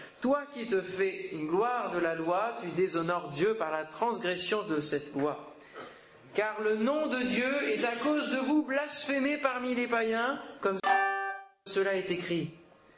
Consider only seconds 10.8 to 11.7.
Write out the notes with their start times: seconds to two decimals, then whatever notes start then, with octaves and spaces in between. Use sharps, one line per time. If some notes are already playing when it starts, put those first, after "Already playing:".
10.83 D5
10.86 G4
10.89 G5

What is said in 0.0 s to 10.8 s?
Toi qui te fais une gloire de la loi, tu déshonores Dieu par la transgression de cette loi. Car le nom de Dieu est à cause de vous blasphémé parmi les païens, comme